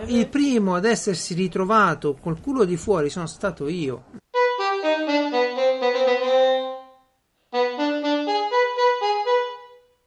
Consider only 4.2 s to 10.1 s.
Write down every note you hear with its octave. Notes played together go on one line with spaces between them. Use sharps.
B4
G4
D#4
D4
B3
C4
B3
C4
B3
C4
B3
D4
D4
G#4
B4
B4
G#4
B4